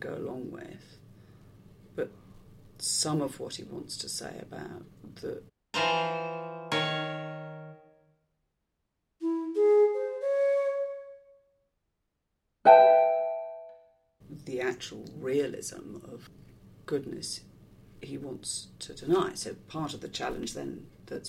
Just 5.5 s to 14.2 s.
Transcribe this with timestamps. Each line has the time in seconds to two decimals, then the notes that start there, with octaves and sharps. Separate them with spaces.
5.74 E3 F3 C5 A#5
6.72 D#3 A#4 C#5
9.21 E4
9.55 G#4
9.94 C5
10.21 C#5
12.65 B4 E5 G5 A5